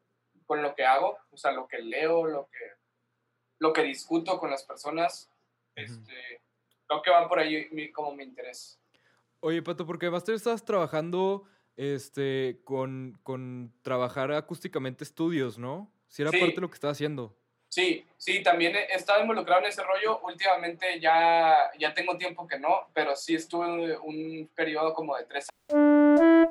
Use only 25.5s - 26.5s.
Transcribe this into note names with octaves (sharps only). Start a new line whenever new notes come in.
D4
E4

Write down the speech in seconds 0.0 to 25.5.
con lo que hago, o sea, lo que leo, lo que, lo que discuto con las personas. Este, creo que va por ahí mi, como mi interés. Oye, Pato, porque tú estás trabajando este, con, con trabajar acústicamente estudios, ¿no? Si era Sí. parte de lo que estaba haciendo. Sí, sí, también he estado involucrado en ese rollo. Últimamente ya, ya tengo tiempo que no, pero sí estuve un periodo como de tres